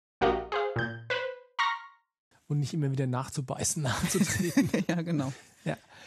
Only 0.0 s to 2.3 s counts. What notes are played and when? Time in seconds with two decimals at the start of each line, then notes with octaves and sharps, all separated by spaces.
0.21 A#1 F#4 G4 A#4 D#5 F5
0.52 G#4 C5 F5
0.76 A#2 G6
1.10 B4 C5 B5
1.59 A#5 C6 C#6 F6 A#6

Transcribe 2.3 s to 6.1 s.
Und nicht immer wieder nachzubeißen, nachzutreten. ja, genau. Ja.